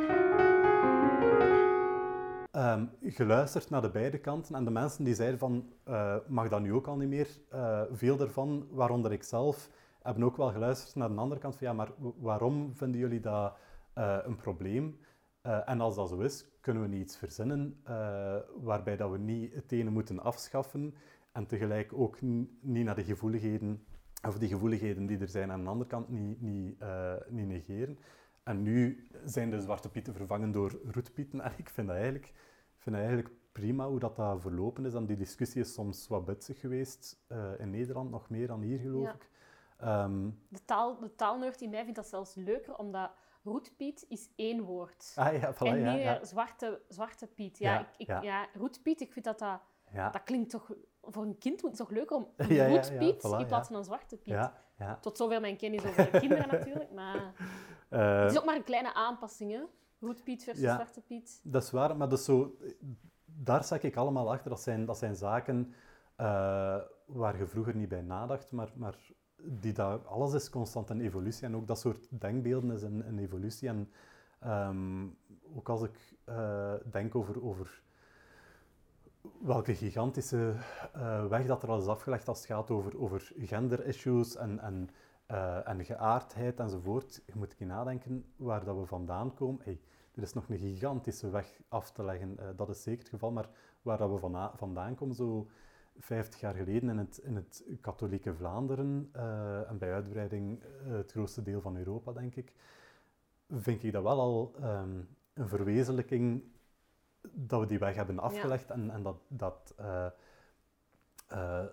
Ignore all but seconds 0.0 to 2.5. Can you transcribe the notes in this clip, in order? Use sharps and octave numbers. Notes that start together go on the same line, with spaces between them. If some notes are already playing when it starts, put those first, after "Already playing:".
Already playing: D#4
F#4
F4
G#4
F#4
G#4
C4
C#4
A#4
G#4
F#4
G#4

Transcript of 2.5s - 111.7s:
um, geluisterd naar de beide kanten. En de mensen die zeiden van, uh, mag dat nu ook al niet meer? Uh, veel daarvan, waaronder ik zelf, hebben ook wel geluisterd naar de andere kant van, ja, maar waarom vinden jullie dat uh, een probleem? Uh, en als dat zo is, kunnen we niet iets verzinnen uh, waarbij dat we niet het ene moeten afschaffen en tegelijk ook niet naar de gevoeligheden, of die gevoeligheden die er zijn aan de andere kant niet, niet, uh, niet negeren. En nu zijn de zwarte pieten vervangen door roetpieten en ik vind dat eigenlijk, vind dat eigenlijk prima hoe dat, dat verlopen is. En die discussie is soms wat bitsig geweest in Nederland, nog meer dan hier geloof ja. ik. Um, de, taal, de taalneurt in mij vindt dat zelfs leuker, omdat roetpiet is één woord. Ah, ja, voilà, en niet ja, ja. meer zwarte, zwarte piet. Ja, ik, ik, ja. roetpiet, ik vind dat dat... Dat klinkt toch... Voor een kind moet het toch leuker om roetpiet voilà, in plaats van een zwarte piet. Tot zover mijn kennis over de kinderen natuurlijk, maar... Eh, Het is ook maar een kleine aanpassing, hè. Roetpiet versus zwarte piet. Dat is waar, maar dat is zo, daar sta ik allemaal achter. Dat zijn, dat zijn zaken eh, waar je vroeger niet bij nadacht, maar, maar die daar, alles is constant een evolutie. En ook dat soort denkbeelden is een, een evolutie. En ehm, ook als ik eh, denk over, over welke gigantische eh, weg dat er al is afgelegd als het gaat over, over gender-issues en, en, en geaardheid enzovoort, je moet een nadenken waar dat we vandaan komen. Hey, er is nog een gigantische weg af te leggen, dat is zeker het geval, maar waar dat we vandaan komen, zo 50 jaar geleden in het, in het katholieke Vlaanderen eh, en bij uitbreiding eh, het grootste deel van Europa, denk ik, vind ik dat wel al ehm, een verwezenlijking dat we die weg hebben afgelegd en, en dat... dat eh, Maar